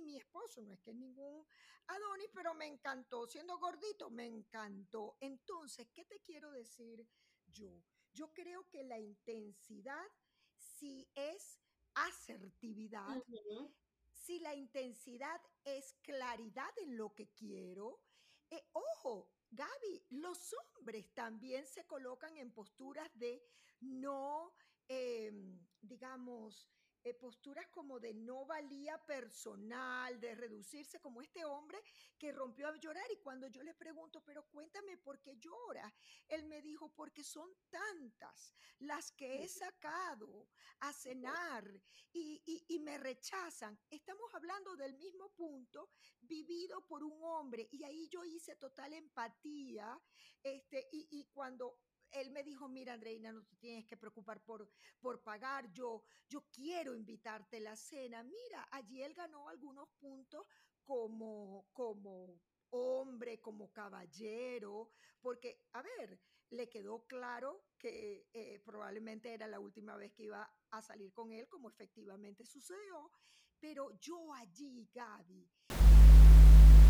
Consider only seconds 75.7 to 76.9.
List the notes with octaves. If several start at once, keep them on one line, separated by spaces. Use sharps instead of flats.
G#1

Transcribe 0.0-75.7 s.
mi esposo, no es que es ningún Adonis, pero me encantó, siendo gordito, me encantó. Entonces, ¿qué te quiero decir yo? Yo creo que la intensidad, si es asertividad, si la intensidad es claridad en lo que quiero, eh, ojo, Gaby, los hombres también se colocan en posturas de no, em, digamos, eh, posturas como de no valía personal, de reducirse, como este hombre que rompió a llorar. Y cuando yo le pregunto, pero cuéntame por qué llora, él me dijo, porque son tantas las que he sacado a cenar y, y me rechazan. Estamos hablando del mismo punto vivido por un hombre y ahí yo hice total empatía. Este, y, y cuando él me dijo, mira, Andreina, no te tienes que preocupar por, por pagar, yo, yo quiero invitarte a la cena. Mira, allí él ganó algunos puntos como, como hombre, como caballero, porque, a ver, le quedó claro que eh, probablemente era la última vez que iba a salir con él, como efectivamente sucedió, pero yo allí, Gaby,